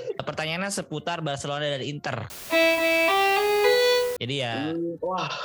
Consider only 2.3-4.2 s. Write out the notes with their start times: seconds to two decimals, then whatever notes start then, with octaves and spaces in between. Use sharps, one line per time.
2.51 E4
2.79 E4
3.08 G4
3.36 G#4
3.64 B4